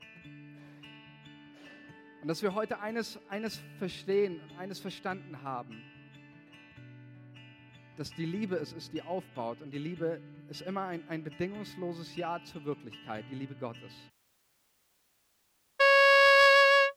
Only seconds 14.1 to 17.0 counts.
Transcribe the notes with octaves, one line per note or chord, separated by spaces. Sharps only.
C#5